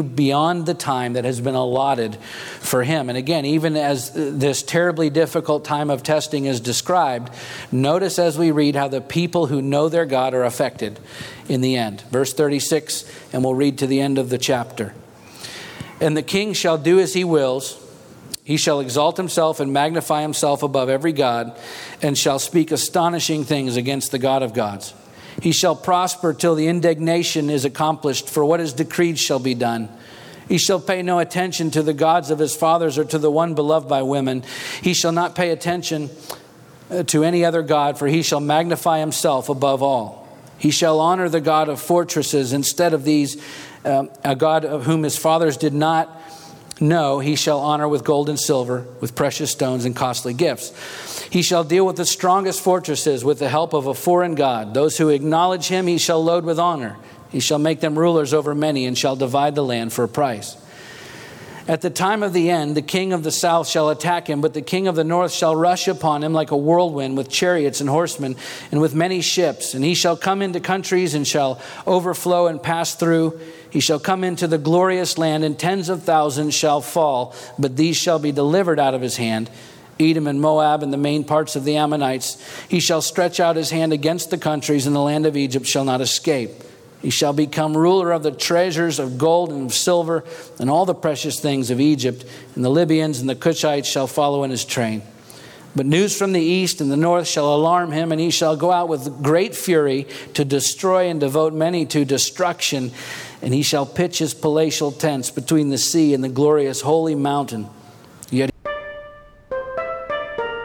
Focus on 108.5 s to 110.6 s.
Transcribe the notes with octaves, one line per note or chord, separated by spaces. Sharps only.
D5
C5
E5
D5
A#4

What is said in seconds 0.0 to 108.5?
beyond the time that has been allotted for him. And again, even as this terribly difficult time of testing is described, notice as we read how the people who know their God are affected in the end. Verse 36, and we'll read to the end of the chapter. And the king shall do as he wills he shall exalt himself and magnify himself above every God, and shall speak astonishing things against the God of gods. He shall prosper till the indignation is accomplished, for what is decreed shall be done. He shall pay no attention to the gods of his fathers or to the one beloved by women. He shall not pay attention uh, to any other God, for he shall magnify himself above all. He shall honor the God of fortresses instead of these, um, a God of whom his fathers did not no, he shall honor with gold and silver, with precious stones and costly gifts. He shall deal with the strongest fortresses with the help of a foreign God. Those who acknowledge him he shall load with honor. He shall make them rulers over many and shall divide the land for a price. At the time of the end, the king of the south shall attack him, but the king of the north shall rush upon him like a whirlwind with chariots and horsemen and with many ships. And he shall come into countries and shall overflow and pass through. He shall come into the glorious land, and tens of thousands shall fall, but these shall be delivered out of his hand. Edom and Moab and the main parts of the Ammonites. He shall stretch out his hand against the countries, and the land of Egypt shall not escape. He shall become ruler of the treasures of gold and of silver and all the precious things of Egypt, and the Libyans and the Cushites shall follow in his train. But news from the east and the north shall alarm him, and he shall go out with great fury to destroy and devote many to destruction. And he shall pitch his palatial tents between the sea and the glorious holy mountain. Yet